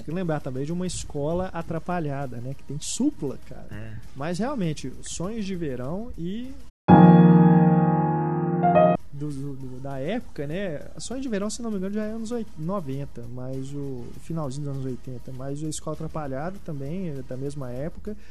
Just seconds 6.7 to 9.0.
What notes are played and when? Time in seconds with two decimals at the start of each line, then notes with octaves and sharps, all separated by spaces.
6.88 F2 D#3 A#3 G#5
8.63 F5
8.75 D#5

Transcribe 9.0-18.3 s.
do, do- da época, né? Sonhos de Verão, se não me engano, já é anos oit- 90, mas o finalzinho dos anos 80. Mas a Escola Atrapalhada também é da mesma época.